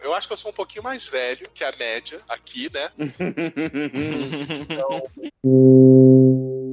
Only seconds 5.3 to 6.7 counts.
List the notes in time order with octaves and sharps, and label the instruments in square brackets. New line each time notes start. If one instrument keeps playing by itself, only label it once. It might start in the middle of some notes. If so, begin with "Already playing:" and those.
[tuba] C3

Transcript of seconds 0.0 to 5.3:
eu acho que eu sou um pouquinho mais velho que a média aqui, né? Então,